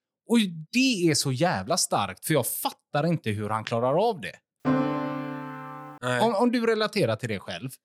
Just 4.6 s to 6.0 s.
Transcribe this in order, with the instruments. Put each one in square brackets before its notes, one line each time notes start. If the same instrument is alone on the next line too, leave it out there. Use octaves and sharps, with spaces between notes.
[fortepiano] D3 C4 D4